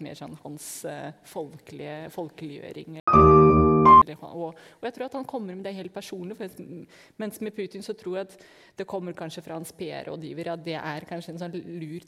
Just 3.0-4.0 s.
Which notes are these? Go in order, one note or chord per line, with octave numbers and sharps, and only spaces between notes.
D#6
D#2 D6
D#2
C6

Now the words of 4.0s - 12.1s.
Eller, og, og, jeg tror at han kommer med det helt personlig. For, mens med Putin så tror jeg at det kommer kanskje fra hans PR-rådgiver at det er kanskje en sånn lur